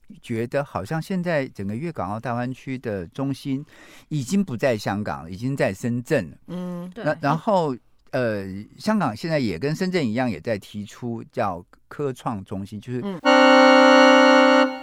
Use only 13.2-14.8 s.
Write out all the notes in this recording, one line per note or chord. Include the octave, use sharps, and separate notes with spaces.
C4 D4 A#5 C#6 F6 F#6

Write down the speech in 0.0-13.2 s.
觉得好像现在整个粤港澳大湾区的中心已经不在香港了，已经在深圳了。嗯，对。那然后呃，香港现在也跟深圳一样，也在提出叫科创中心，就是